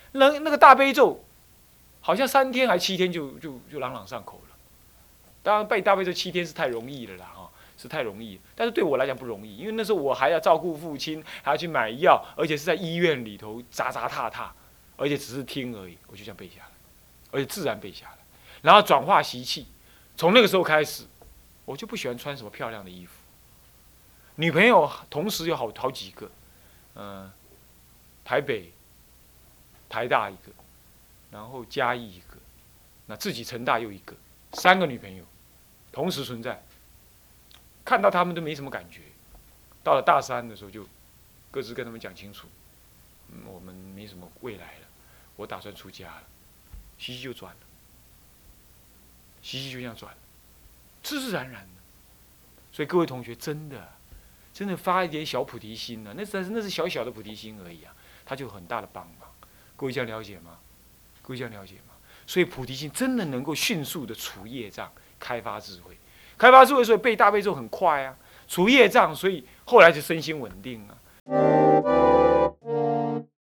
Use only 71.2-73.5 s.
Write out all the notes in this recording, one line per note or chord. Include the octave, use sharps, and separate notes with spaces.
D#2 D#3 C4 D4 G4
D2 E3 C4 B4 D5
D3 A#3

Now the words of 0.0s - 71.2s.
那那个大悲咒，好像三天还七天就就就朗朗上口了。当然背大悲咒七天是太容易了啦，哈，是太容易。但是对我来讲不容易，因为那时候我还要照顾父亲，还要去买药，而且是在医院里头砸砸踏踏，而且只是听而已，我就这样背下来，而且自然背下来。然后转化习气，从那个时候开始，我就不喜欢穿什么漂亮的衣服。女朋友同时有好好几个，嗯，台北、台大一个，然后嘉义一个，那自己成大又一个，三个女朋友同时存在。看到他们都没什么感觉，到了大三的时候就各自跟他们讲清楚，嗯，我们没什么未来了，我打算出家了，西西就转了。西西就这样转了，自自然然的。所以各位同学，真的，真的发一点小菩提心呢，那是那是小小的菩提心而已啊，它就很大的帮忙。各位这样了解吗？各位这样了解吗？所以菩提心真的能够迅速的除业障，开发智慧，开发智慧，所以背大悲咒很快啊，除业障，所以后来就身心稳定啊。